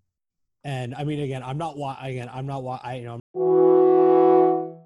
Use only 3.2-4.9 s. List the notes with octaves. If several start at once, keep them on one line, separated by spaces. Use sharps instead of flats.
E3 F#4